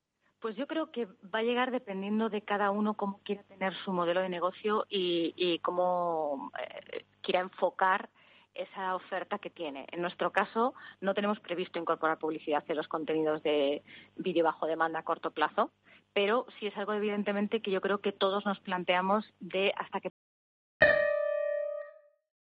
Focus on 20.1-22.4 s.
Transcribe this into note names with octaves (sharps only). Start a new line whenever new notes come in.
D5 D#5